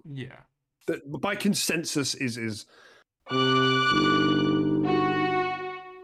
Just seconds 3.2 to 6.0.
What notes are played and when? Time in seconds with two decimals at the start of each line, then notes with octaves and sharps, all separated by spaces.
3.31 C3 D6 F#6
3.91 G1 D#4
4.85 F#4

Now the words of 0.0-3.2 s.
Yeah. That by consensus is is